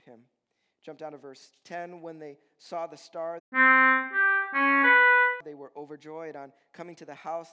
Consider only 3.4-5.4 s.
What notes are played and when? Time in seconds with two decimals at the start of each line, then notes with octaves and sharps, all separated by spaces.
3.54 C4
4.13 G4
4.54 C#4
4.84 B4